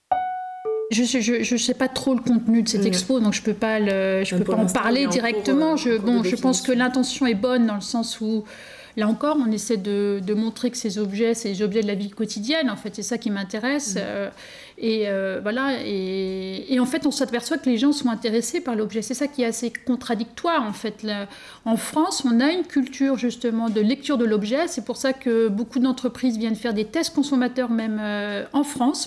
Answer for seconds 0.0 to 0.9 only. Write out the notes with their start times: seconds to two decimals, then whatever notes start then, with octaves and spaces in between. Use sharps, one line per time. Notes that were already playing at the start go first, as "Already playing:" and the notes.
0.11 F#5
0.65 A4